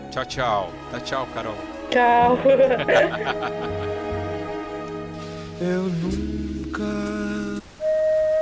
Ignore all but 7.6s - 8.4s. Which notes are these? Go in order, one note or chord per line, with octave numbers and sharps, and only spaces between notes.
D#5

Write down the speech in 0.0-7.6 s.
Tchau, tchau. Tá tchau, Carol. Tchau. Eu nunca